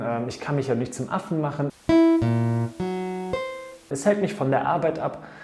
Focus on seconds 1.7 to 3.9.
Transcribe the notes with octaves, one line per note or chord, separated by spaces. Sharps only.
E4
A#2
F#3
C5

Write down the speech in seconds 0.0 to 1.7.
Ähm, ich kann mich ja nicht zum Affen machen.